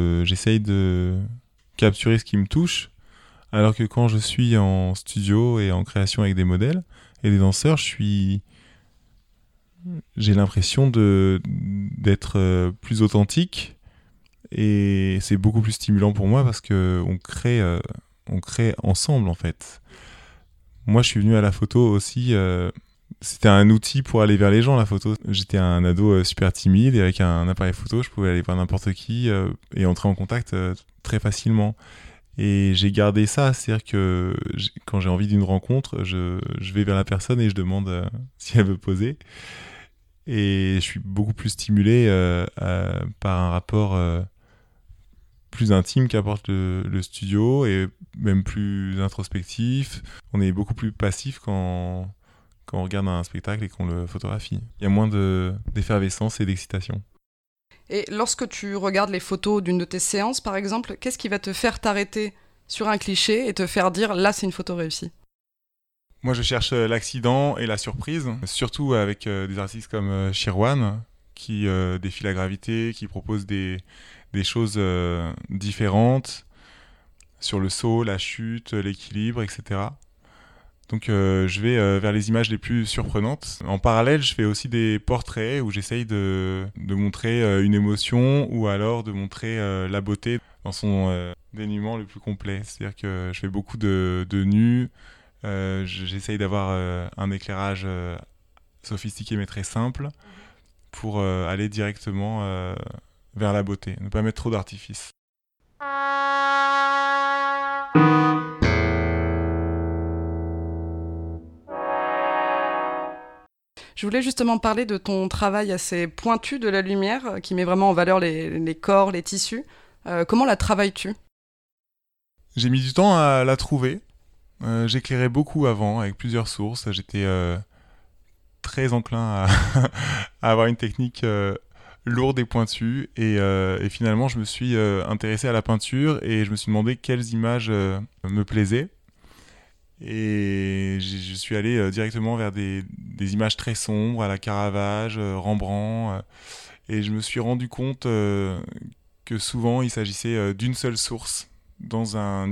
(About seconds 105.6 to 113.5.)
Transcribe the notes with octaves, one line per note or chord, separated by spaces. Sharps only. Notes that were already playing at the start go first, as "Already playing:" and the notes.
C#4
D#3 B3
E2 A2
E3 F#3 C#4 D#4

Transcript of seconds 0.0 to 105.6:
J'essaye de capturer ce qui me touche, alors que quand je suis en studio et en création avec des modèles et des danseurs, je suis j'ai l'impression de d'être euh, plus authentique et c'est beaucoup plus stimulant pour moi parce que on crée euh, on crée ensemble en fait. Moi, je suis venu à la photo aussi c'était un outil pour aller vers les gens, la photo. J'étais un ado euh, super timide et avec un appareil photo, je pouvais aller voir n'importe qui euh, et entrer en contact euh, très facilement. Et j'ai gardé ça, c'est-à-dire que quand j'ai envie d'une rencontre, je, vais vers la personne et je demande si elle veut poser. Et je suis beaucoup plus stimulé par un rapport plus intime qu'apporte le, studio et même plus introspectif. On est beaucoup plus passif quand on regarde un spectacle et qu'on le photographie. Il y a moins d'effervescence et d'excitation. Et lorsque tu regardes les photos d'une de tes séances, par exemple, qu'est-ce qui va te faire t'arrêter sur un cliché et te faire dire là, c'est une photo réussie? Moi, je cherche euh, l'accident et la surprise, surtout avec euh, des artistes comme euh, Shirwan, qui défient la gravité, qui proposent des, des choses différentes sur le saut, la chute, l'équilibre, etc. Donc euh, je vais euh, vers les images les plus surprenantes. En parallèle, je fais aussi des portraits où j'essaye de, montrer euh, une émotion ou alors de montrer la beauté dans son dénuement le plus complet. C'est-à-dire que je fais beaucoup de, nus, j'essaye d'avoir un éclairage sophistiqué mais très simple pour aller directement vers la beauté, ne pas mettre trop d'artifice.